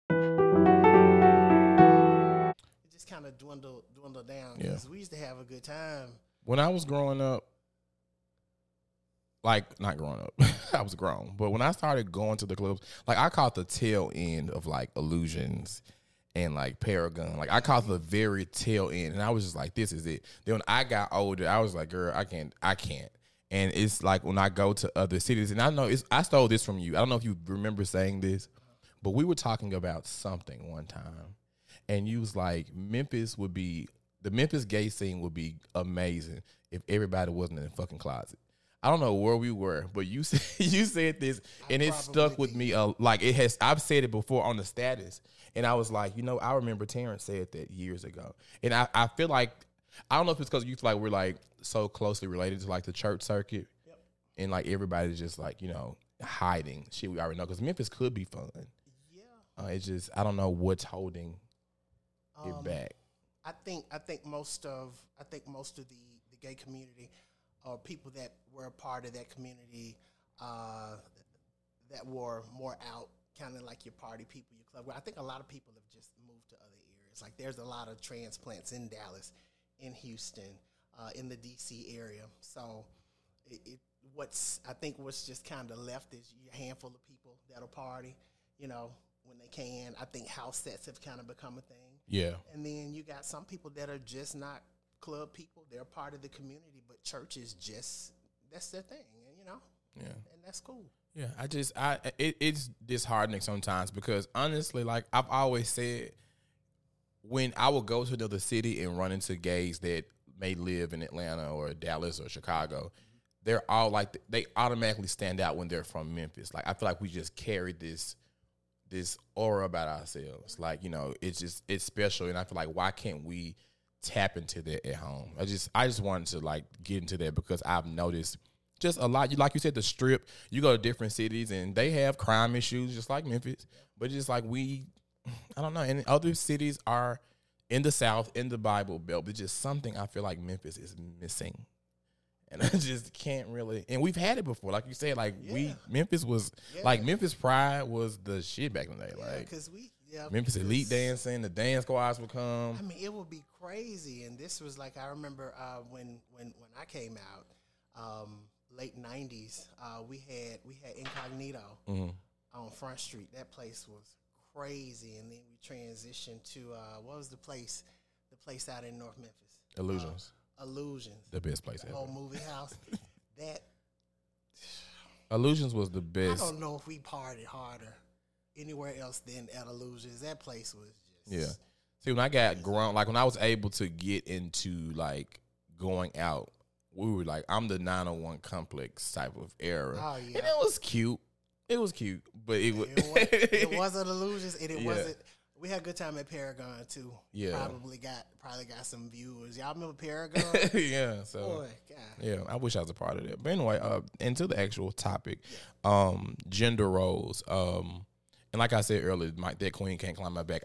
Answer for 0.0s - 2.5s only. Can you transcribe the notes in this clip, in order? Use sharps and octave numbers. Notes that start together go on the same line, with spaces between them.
E3 B4
G4
F#2 E4
F#4
A4
F#2 G4
F#4
F#2
E4
E3 F#4